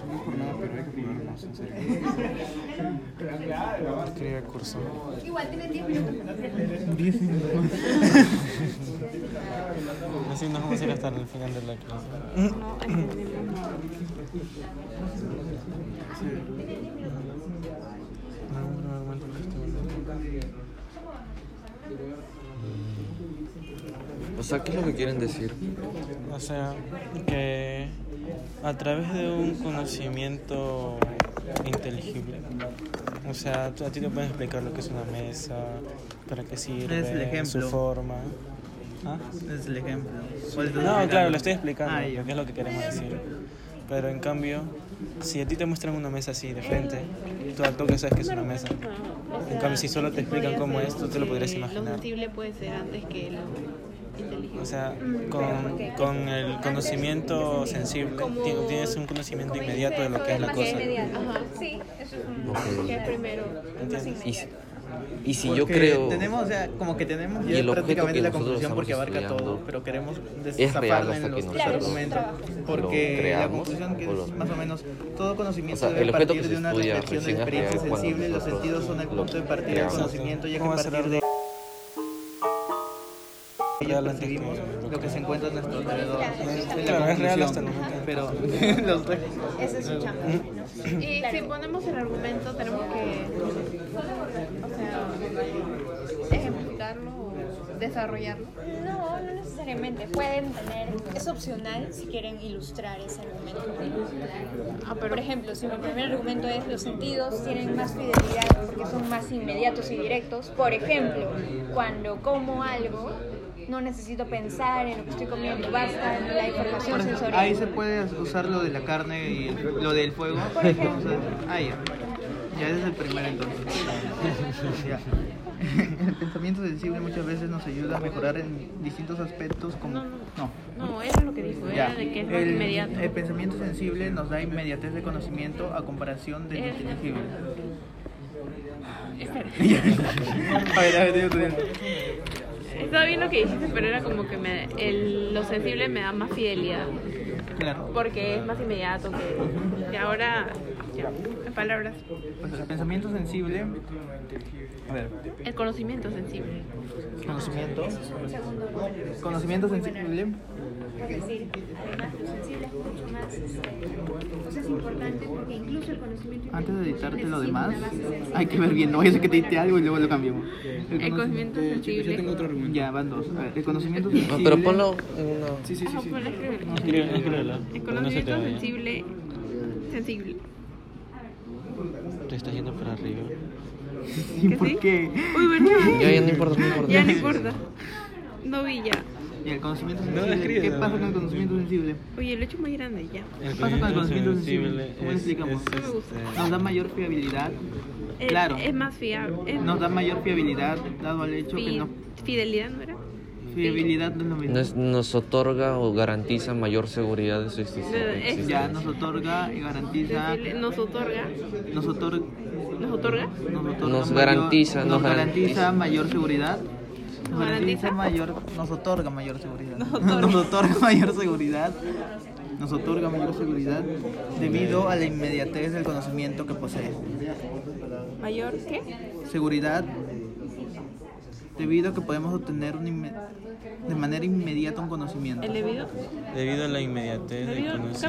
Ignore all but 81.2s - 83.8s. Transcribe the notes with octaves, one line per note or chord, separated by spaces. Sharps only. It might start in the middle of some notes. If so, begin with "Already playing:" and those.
G#4 D5 D#5 F#5 A5
D#4 A4 C6
A4 E5 G#5 A#5 C6 D6
F4 D#5 C6 C#6 D#6
A#4 G5 G#5 D6